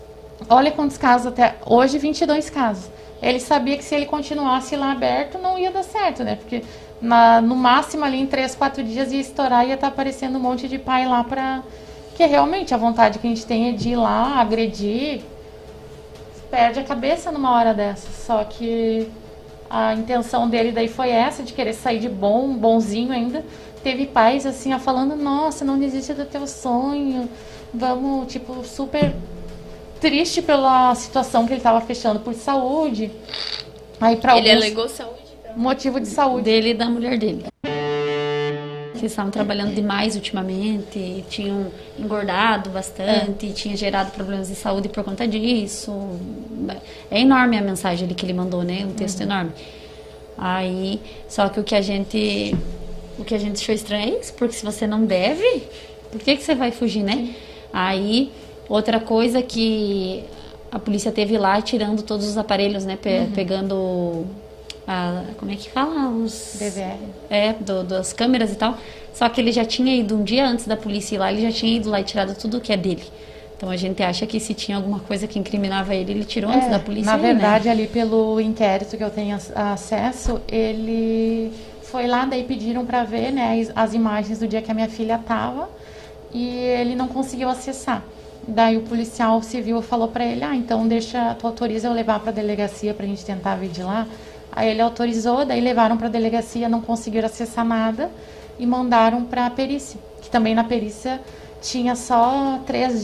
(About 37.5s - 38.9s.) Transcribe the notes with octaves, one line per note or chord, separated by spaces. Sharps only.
D4 A4